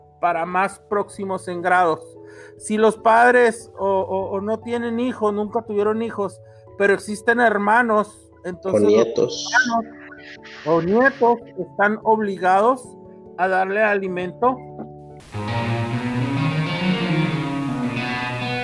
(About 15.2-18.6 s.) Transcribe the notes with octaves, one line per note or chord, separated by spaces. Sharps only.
G#2
A#2
A#2
B2
B2
C#3
D#3
D#3
F3
F#3
A#3
F3
D#3
C#3
B2
A#2
B2
B3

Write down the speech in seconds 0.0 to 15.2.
para más próximos en grados si los padres o, no tienen hijos, nunca tuvieron hijos, pero existen hermanos, entonces o nietos. o nietos están obligados a darle alimento